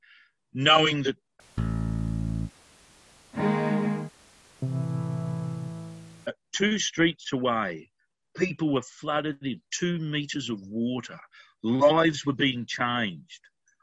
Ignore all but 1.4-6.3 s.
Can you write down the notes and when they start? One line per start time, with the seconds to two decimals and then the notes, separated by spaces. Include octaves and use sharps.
1.58 A1
3.37 D#3 G#3 A#3
4.62 A2 C3 E3